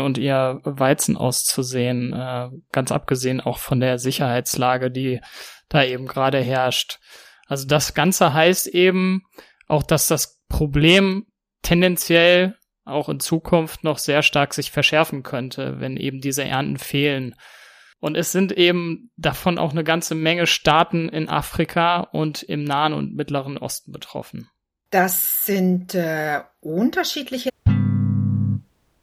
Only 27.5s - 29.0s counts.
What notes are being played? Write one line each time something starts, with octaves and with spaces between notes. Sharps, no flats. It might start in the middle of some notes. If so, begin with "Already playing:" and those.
G#2 C#3 G3 B3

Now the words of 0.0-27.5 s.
und ihr Weizen auszusehen, äh, ganz abgesehen auch von der Sicherheitslage, die da eben gerade herrscht. Also das Ganze heißt eben auch, dass das Problem tendenziell auch in Zukunft noch sehr stark sich verschärfen könnte, wenn eben diese Ernten fehlen. Und es sind eben davon auch eine ganze Menge Staaten in Afrika und im Nahen und Mittleren Osten betroffen. Das sind äh, unterschiedliche